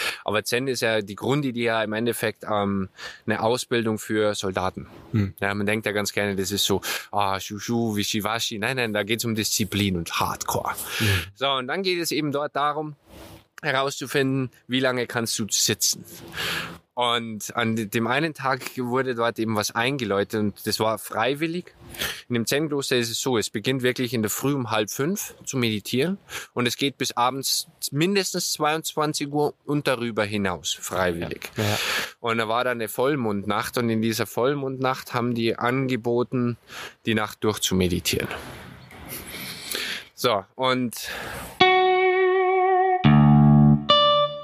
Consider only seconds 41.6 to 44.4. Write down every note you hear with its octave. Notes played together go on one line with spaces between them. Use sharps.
F#4
D2
D5